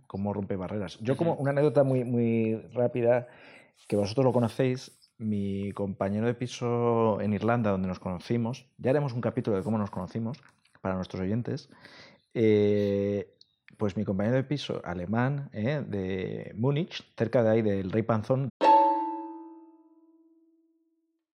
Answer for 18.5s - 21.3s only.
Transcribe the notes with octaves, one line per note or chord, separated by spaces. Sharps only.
D#4 E4 C#5 D5 A5